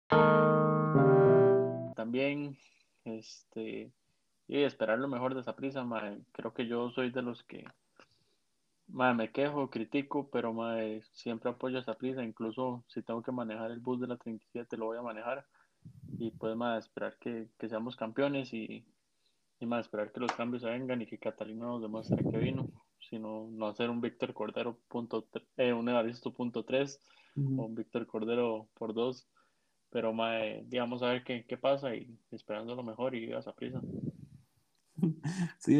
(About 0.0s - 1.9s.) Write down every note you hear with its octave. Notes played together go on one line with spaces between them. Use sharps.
D#3 G#3 A#3 A4 A#4
C#3 G3 A#3 F5
B2 F3 E4 E5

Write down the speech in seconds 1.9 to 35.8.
también. Este, y esperar lo mejor de esa prisa, creo que yo soy de los que me quejo, critico, pero siempre apoyo a esa prisa, incluso si tengo que manejar el bus de la 37 lo voy a manejar. Y pues más esperar que, que seamos campeones y, y más esperar que los cambios vengan y que Catalina nos demuestre que vino, sino no hacer un Víctor Cordero punto eh, un Evaristo punto tres o un Víctor Cordero por dos, pero mae, digamos a ver qué, qué pasa y esperando lo mejor y a esa Sí,